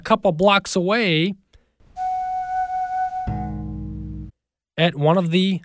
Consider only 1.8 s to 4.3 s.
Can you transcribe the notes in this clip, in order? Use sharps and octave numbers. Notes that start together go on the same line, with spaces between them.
F#5
B1 G#2 D#3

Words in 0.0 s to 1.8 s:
couple blocks away